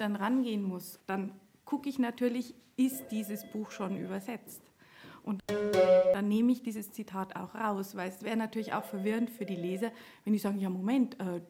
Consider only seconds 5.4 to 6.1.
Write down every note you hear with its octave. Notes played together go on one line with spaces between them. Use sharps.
G#3
F#3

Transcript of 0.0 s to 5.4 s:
dann rangehen muss, dann gucke ich natürlich, ist dieses Buch schon übersetzt? Und